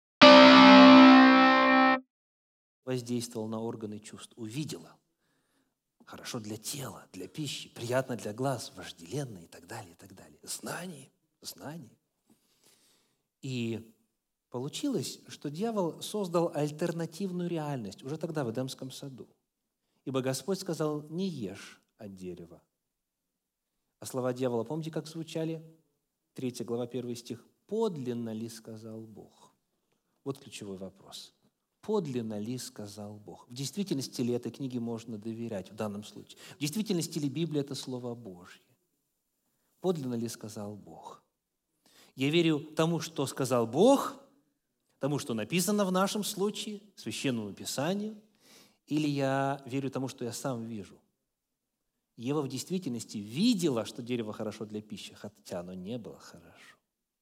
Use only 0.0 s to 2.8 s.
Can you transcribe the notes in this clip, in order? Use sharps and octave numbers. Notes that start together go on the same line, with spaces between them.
C4 D5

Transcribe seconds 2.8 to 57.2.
воздействовал на органы чувств, увидела. Хорошо для тела, для пищи, приятно для глаз, вожделенно и так далее, и так далее. Знание, знание. И получилось, что дьявол создал альтернативную реальность уже тогда в Эдемском саду. Ибо Господь сказал, не ешь от дерева. А слова дьявола, помните, как звучали? Третья глава, первый стих. «Подлинно ли сказал Бог?» Вот ключевой вопрос– подлинно ли сказал Бог. В действительности ли этой книге можно доверять в данном случае? В действительности ли Библия– это Слово Божье? Подлинно ли сказал Бог? Я верю тому, что сказал Бог, тому, что написано в нашем случае, Священному Писанию, или я верю тому, что я сам вижу. Ева в действительности видела, что дерево хорошо для пищи, хотя оно не было хорошо.